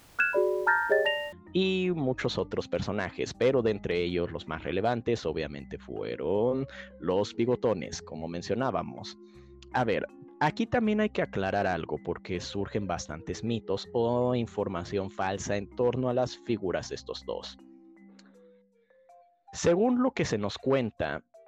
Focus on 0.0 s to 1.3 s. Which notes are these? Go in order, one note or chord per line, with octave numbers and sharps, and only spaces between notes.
F6 F#6 G#6 E7
F#4 G#4 D5 B5
A5 A#5 F6 G6 A6 A#6
G4 G#4 C#5 D#5 G5 A6
D5 A5 A#6 F7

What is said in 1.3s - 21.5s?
y muchos otros personajes, pero de entre ellos los más relevantes obviamente fueron los bigotones, como mencionábamos. A ver, aquí también hay que aclarar algo porque surgen bastantes mitos o información falsa en torno a las figuras de estos dos. Según lo que se nos cuenta,